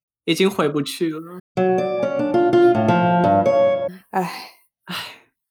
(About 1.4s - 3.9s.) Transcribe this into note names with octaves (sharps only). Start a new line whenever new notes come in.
F#3
D5
C#4
D4
F4
F4
A2
F3
G2
C#5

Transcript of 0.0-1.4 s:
已经回不去了。